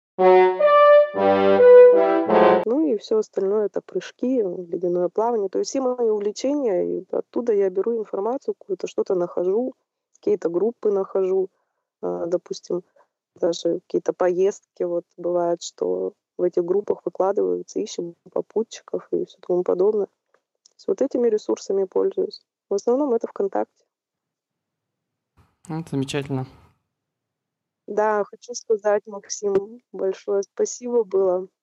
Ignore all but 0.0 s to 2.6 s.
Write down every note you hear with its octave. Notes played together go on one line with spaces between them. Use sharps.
F#3
D5
G2 G3
B4
G3 E4
A2 C3 F3 F#3 G#3 A3